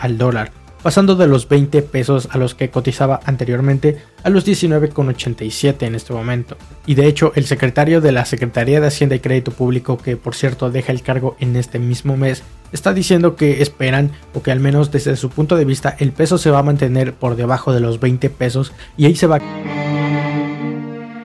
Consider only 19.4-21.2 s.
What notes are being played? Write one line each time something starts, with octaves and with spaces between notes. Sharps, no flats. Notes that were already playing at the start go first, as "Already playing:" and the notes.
Already playing: G2 D#3 G#3 D#4
D3 D4
A#3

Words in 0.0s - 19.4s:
al dólar, pasando de los 20 pesos a los que cotizaba anteriormente a los 19,87 en este momento. Y de hecho, el secretario de la Secretaría de Hacienda y Crédito Público, que por cierto deja el cargo en este mismo mes, está diciendo que esperan, o que al menos desde su punto de vista, el peso se va a mantener por debajo de los 20 pesos y ahí se va a